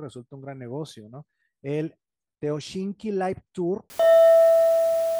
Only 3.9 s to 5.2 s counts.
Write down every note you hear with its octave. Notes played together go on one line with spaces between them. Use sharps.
E5